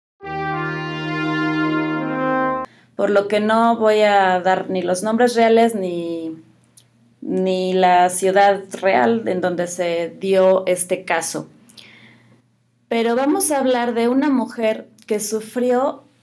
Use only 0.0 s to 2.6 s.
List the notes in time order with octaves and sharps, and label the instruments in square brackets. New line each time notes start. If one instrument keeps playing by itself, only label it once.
[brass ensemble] D#2 D#3 G4
F4
C4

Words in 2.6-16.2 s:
por lo que no voy a dar ni los nombres reales ni ni la ciudad real en donde se dio este caso. Pero vamos a hablar de una mujer que sufrió